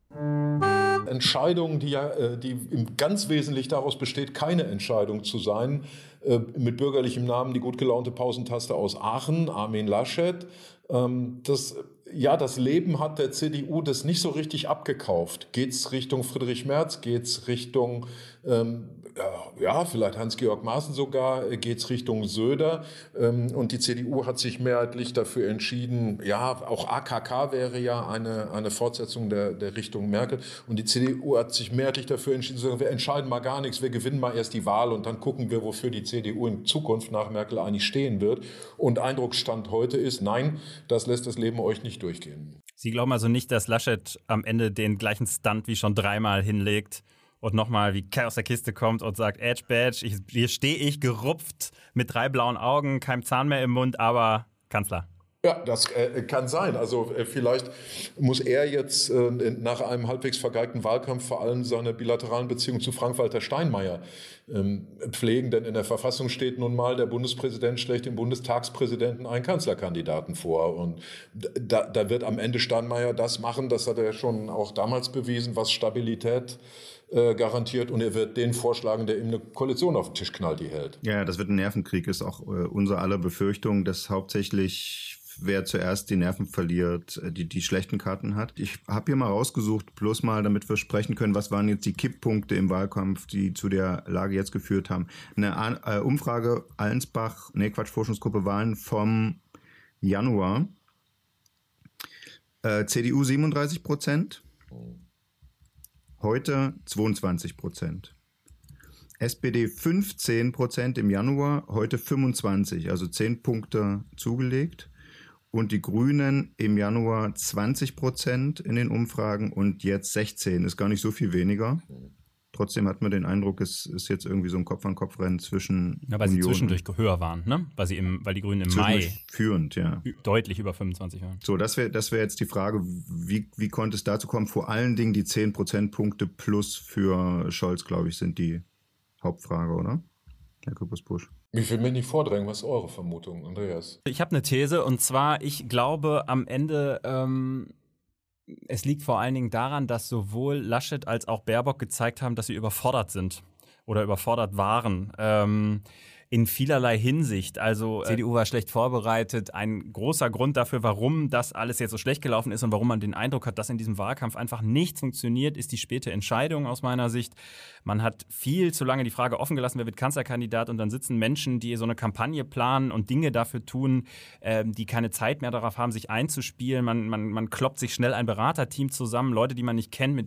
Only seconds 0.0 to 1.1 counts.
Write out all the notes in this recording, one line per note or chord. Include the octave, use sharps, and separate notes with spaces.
D3
G#2 G4